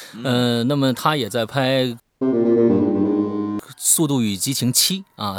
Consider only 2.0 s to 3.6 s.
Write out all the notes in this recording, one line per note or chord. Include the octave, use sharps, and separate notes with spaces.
C3
A#2
A#2
A#2
G2
G#2
G2
G#2